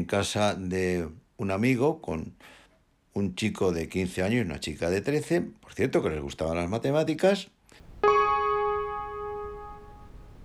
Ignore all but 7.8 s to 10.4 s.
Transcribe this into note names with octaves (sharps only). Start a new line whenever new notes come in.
G#4 C#6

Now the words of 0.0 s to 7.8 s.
casa de un amigo con un chico de 15 años y una chica de 13, por cierto que les gustaban las matemáticas,